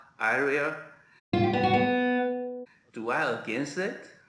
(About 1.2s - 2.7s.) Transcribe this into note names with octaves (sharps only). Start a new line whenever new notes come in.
F4
G4
B3
F#4
B3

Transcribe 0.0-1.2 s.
area.